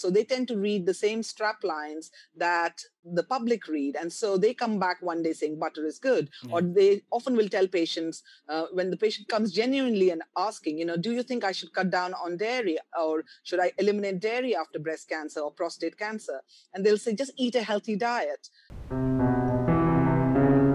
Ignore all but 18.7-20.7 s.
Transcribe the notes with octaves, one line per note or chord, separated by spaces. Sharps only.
C3
B2
B2
E3
C3
C3
C#3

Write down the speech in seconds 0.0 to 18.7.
So they tend to read the same strap lines that the public read. And so they come back one day saying butter is good. Yeah. Or they often will tell patients uh, when the patient comes genuinely and asking, you know, do you think I should cut down on dairy or should I eliminate dairy after breast cancer or prostate cancer? And they'll say, just eat a healthy diet.